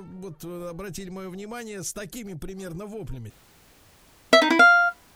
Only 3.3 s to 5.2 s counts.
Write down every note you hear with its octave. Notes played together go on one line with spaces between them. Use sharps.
E5
D#4
E4
F5